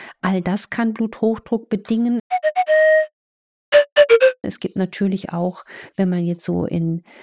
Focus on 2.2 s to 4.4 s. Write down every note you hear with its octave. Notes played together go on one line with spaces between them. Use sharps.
F#5
D#5
F#5
D#5
D5
D5
A#4
C5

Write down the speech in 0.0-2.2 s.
all das kann Bluthochdruck bedingen.